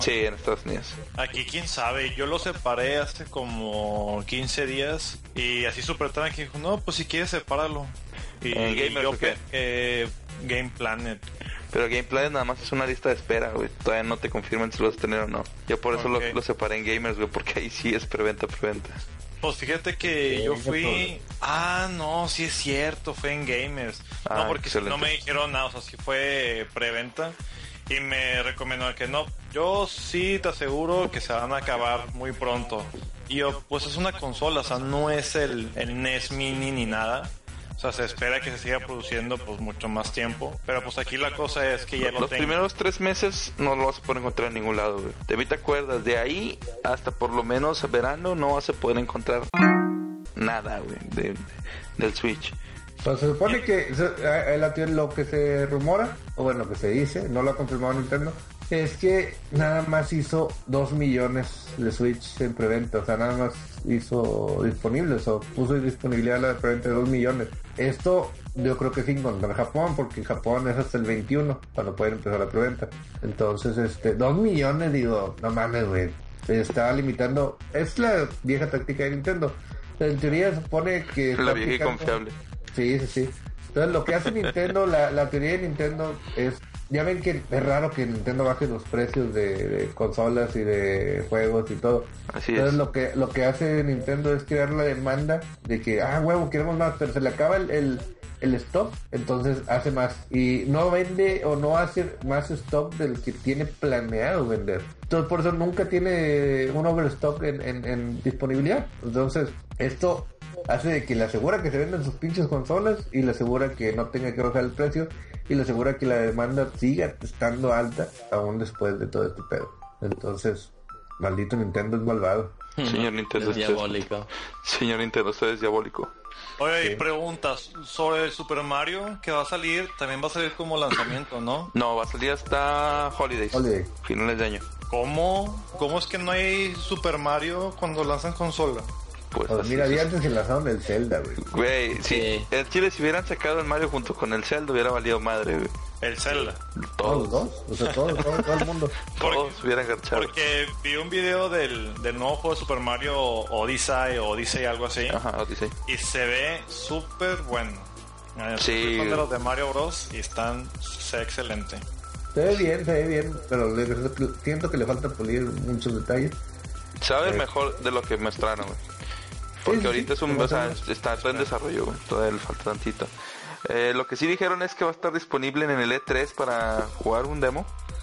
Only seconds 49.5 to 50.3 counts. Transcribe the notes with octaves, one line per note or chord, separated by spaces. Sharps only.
F3 F#3 D#4 F4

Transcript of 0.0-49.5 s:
Sí, en Estados Unidos. Aquí quién sabe, yo lo separé hace como 15 días y así súper tranqui dijo, no, pues si quieres sepáralo. Y ¿En Gamers yo o qué? pe- eh, Game Planet. Pero Gameplay nada más es una lista de espera, güey. Todavía no te confirman si lo vas a tener o no. Yo por eso lo, lo separé en Gamers, güey, porque ahí sí es preventa, preventa. Pues fíjate que Sí, yo fui... Ah, no, sí es cierto, fue en Gamers. Ah, no, porque si excelente. no me dijeron nada, o sea, sí fue preventa. Y me recomendó que no, yo sí te aseguro que se van a acabar muy pronto. Y yo, pues es una consola, o sea, no es el, el NES Mini ni nada. O sea, se espera que se siga produciendo pues mucho más tiempo. Pero pues aquí la cosa es que ya lo Los tengo. primeros tres meses no lo vas a poder encontrar en ningún lado, güey. Mí te acuerdas, de ahí hasta por lo menos verano no vas a poder encontrar